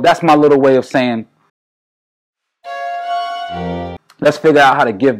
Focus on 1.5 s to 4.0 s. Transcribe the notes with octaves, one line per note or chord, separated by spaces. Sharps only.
C#5 F5
F#5 C#6
F2 G4 A#4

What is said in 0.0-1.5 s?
that's my little way of saying,